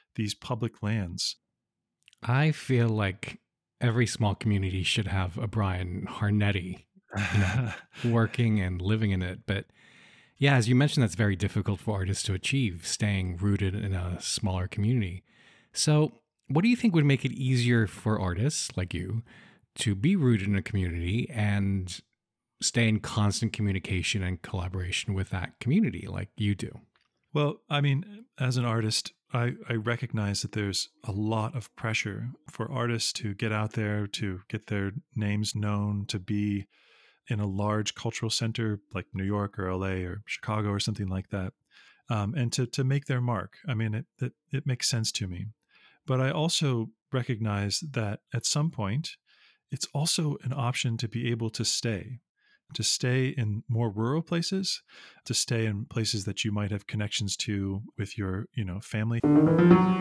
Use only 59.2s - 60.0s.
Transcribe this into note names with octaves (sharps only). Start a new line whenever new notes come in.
D3
D#3
E3
F3
F#3